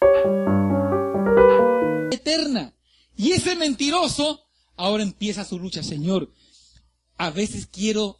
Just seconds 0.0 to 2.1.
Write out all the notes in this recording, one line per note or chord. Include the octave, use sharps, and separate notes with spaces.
G4 C#5
G3
G2
C#4
G4
G3
A#4
G4 B4
A#3
D#3